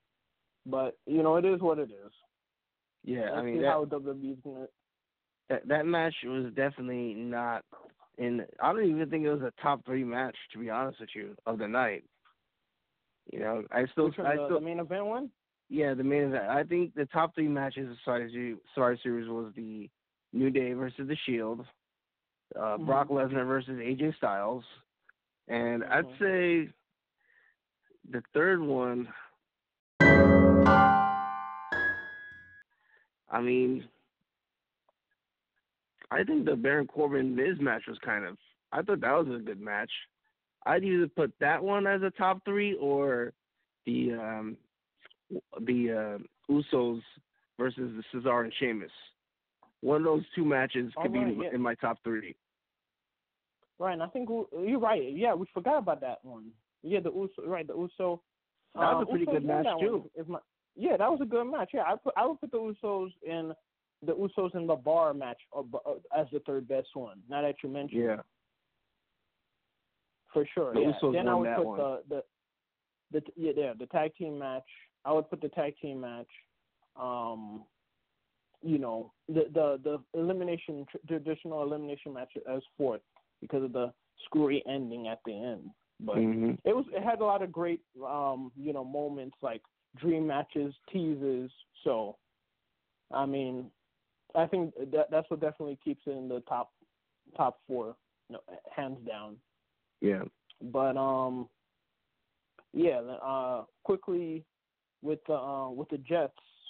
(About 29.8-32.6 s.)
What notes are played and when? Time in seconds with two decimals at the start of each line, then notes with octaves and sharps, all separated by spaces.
30.00 E1 F#2 E4 G6 B6
30.66 G5 A5 C6 D6 F6 F#6
31.72 G#6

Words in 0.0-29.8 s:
But you know, it is what it is. Yeah, Let's I mean that, how WWE's gonna. that that match was definitely not in. I don't even think it was a top three match to be honest with you of the night. You know, I still, Which I the, still, the main event one? yeah, the main event. I think the top three matches of Survivor Series, was the New Day versus the Shield, uh, Mhm. Brock Lesnar versus AJ Styles, and I'd Mhm. say the third one.